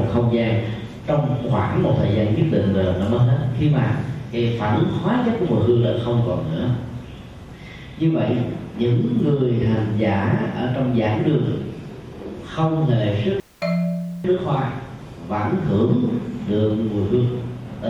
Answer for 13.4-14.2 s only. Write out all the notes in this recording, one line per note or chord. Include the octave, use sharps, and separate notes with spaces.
F3 D5 E5